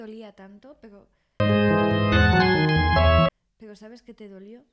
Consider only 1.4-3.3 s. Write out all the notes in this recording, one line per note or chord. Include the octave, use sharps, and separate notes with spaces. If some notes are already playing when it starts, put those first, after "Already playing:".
Already playing: G#2 C5 D#5
G#3
E3
G#2
E2 F#5 A5
F#3
G#5 C6
D#3
G#5 C6
E2
E2 C#5 E5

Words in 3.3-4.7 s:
pero sabes que te dolió,